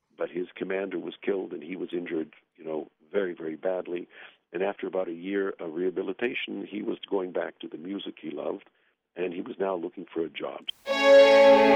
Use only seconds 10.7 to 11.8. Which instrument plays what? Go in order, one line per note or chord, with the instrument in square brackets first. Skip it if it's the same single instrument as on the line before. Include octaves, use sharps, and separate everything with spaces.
[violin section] A3 C#4 G#4 C#5